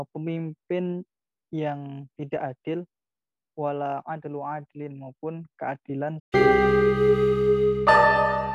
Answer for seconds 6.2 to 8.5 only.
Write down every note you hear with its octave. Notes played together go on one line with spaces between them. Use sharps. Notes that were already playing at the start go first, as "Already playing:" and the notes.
C2 G4 G#4 C7
D5 D#5 A5